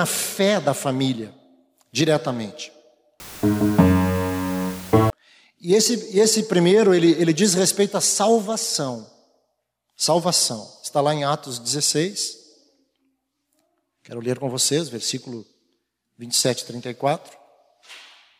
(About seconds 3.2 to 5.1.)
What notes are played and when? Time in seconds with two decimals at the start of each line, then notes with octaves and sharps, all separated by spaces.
3.43 G#2
3.61 G#2
3.79 F#2
4.93 A2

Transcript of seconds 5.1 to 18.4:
E esse, esse primeiro, ele, ele diz respeito à salvação. Salvação. Está lá em Atos 16. Quero ler com vocês, versículo 27 e 34.